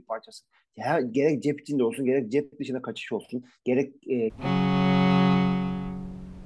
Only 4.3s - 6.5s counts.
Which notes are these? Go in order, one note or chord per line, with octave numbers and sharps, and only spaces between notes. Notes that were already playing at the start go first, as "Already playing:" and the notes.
C#3 F#3